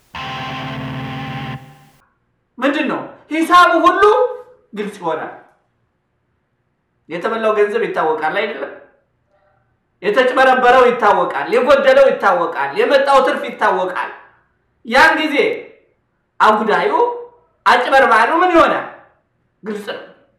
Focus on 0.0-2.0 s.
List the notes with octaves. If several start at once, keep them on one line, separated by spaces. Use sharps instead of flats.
D2 C3